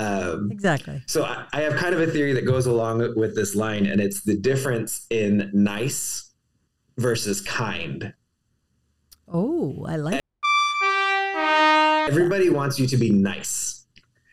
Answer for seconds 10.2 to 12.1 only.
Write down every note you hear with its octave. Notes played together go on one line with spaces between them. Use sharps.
D6
G4
D#4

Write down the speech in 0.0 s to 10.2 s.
Um, exactly. so I, I have kind of a theory that goes along with this line, and it's the difference in nice versus kind. Oh, I like that.